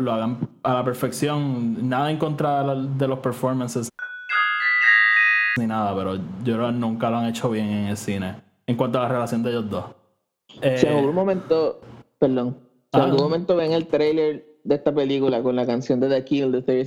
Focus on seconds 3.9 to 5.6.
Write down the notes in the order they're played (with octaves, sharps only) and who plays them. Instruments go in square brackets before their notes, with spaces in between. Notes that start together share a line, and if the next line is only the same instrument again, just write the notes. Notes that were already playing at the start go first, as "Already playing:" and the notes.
[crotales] F#6
D#6 F6 F#6 G#6 C7 E7
A6 B6 C7
G6 G#6 A#6 C7 E7 F7
A#6 D#7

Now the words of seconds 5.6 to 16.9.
ni nada, pero yo creo que nunca lo han hecho bien en el cine. En cuanto a la relación de ellos dos. Eh, Si en algún momento, perdón, si en Ah. algún momento ven el trailer de esta película con la canción de The Kill de 30